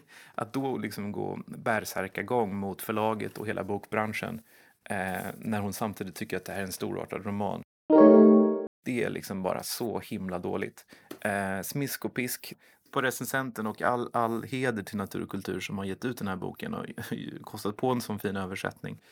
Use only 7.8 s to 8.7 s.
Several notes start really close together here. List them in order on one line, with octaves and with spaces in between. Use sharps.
D#4 A#4 G4 C#5 A3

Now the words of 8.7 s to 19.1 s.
Det är liksom bara så himla dåligt. Eh, smisk och pisk på recensenten och all, all heder till Natur och kultur som har gett ut den här boken och kostat på en sån fin översättning.